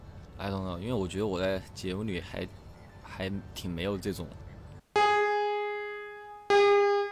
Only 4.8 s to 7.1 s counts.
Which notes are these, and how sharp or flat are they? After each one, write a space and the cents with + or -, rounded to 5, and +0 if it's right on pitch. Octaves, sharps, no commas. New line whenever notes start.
G#4 -5
G#4 -45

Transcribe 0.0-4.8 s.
，I don't know，因为我觉得我在节目里还 还挺没有这种。